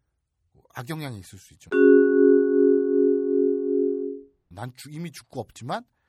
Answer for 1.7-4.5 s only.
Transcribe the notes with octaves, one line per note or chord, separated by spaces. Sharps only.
C#4 F#4 G#4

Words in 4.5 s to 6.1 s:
난 주- 이미 죽고 없지만